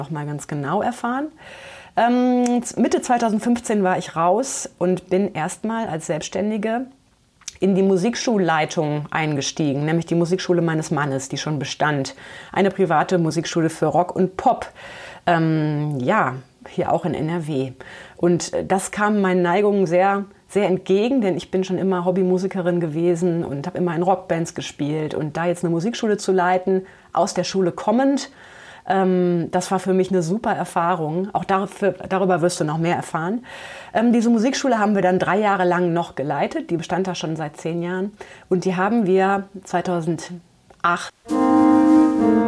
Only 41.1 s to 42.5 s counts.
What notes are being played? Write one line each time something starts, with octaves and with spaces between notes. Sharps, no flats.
A#3 C4 D#4
A3 A#3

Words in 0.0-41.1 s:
nochmal ganz genau erfahren. Ähm, Mitte 2015 war ich raus und bin erstmal als Selbstständige in die Musikschulleitung eingestiegen, nämlich die Musikschule meines Mannes, die schon bestand. Eine private Musikschule für Rock und Pop. Ähm, ja, hier auch in NRW. Und äh, das kam meinen Neigungen sehr, sehr entgegen, denn ich bin schon immer Hobbymusikerin gewesen und habe immer in Rockbands gespielt. Und da jetzt eine Musikschule zu leiten, aus der Schule kommend, ähm, das war für mich eine super Erfahrung. Auch dafür, darüber wirst du noch mehr erfahren. Ähm, diese Musikschule haben wir dann drei Jahre lang noch geleitet. Die bestand da schon seit zehn Jahren. Und die haben wir 2018